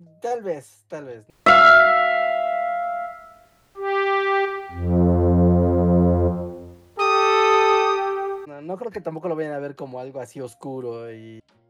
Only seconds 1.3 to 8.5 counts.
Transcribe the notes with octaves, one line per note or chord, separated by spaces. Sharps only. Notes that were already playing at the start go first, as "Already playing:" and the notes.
E5 F5
G4
F2
G4 A4 D#6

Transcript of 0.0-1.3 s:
tal vez, tal vez.